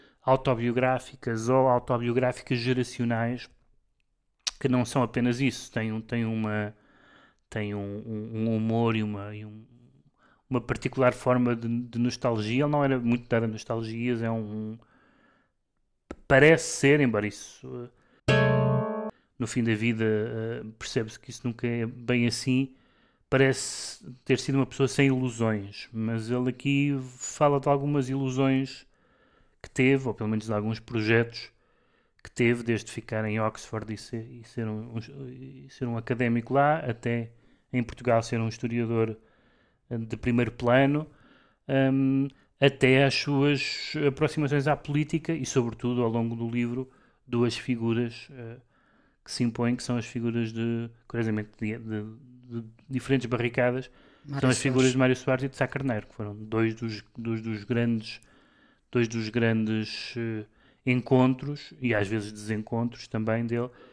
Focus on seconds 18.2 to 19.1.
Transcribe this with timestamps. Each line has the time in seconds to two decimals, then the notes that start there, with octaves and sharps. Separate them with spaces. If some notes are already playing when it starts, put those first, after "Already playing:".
18.28 C3 F#3 G#3 A3 C#5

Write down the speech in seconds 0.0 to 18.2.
autobiográficas ou autobiográficas geracionais que não são apenas isso. Tem, um, tem uma tem um, um humor e uma, e um, uma particular forma de, de, nostalgia. Ele não era muito dado a nostalgias, é um. Parece ser, embora isso uh,